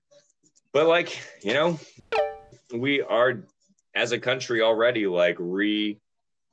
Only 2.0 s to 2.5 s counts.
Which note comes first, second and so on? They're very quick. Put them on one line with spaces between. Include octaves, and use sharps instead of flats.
A4 G5 D5